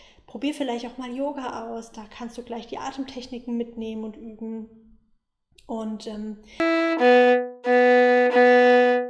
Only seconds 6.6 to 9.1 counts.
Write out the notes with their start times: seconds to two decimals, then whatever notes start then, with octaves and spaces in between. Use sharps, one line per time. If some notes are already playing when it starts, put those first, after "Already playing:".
Already playing: E4
6.99 B3
7.66 B3
8.32 B3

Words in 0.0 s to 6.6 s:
Probier vielleicht auch mal Yoga aus. Da kannst du gleich die Atemtechniken mitnehmen und üben. Und ähm,